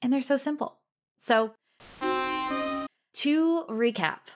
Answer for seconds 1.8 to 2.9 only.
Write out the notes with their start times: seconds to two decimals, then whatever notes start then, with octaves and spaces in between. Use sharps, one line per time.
2.02 C4 D#4 F#4
2.50 C#4 D#5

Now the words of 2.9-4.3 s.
to recap